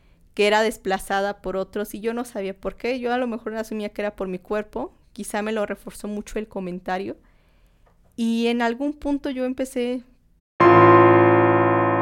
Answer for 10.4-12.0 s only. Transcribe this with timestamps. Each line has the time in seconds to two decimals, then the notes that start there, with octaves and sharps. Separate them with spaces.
10.60 A1 F4 C6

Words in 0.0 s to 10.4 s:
que era desplazada por otros y yo no sabía por qué. Yo a lo mejor asumía que era por mi cuerpo, quizá me lo reforzó mucho el comentario. Y en algún punto yo empecé,